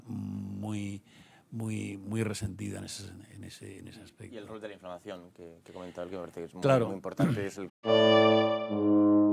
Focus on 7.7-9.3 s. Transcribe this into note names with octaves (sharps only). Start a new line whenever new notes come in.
A2 D5
G#2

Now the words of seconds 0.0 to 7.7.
muy muy, muy resentida en ese, en, ese, en ese aspecto. Y el rol de la inflamación, que, que comentaba, que me parece que es muy, muy importante, es el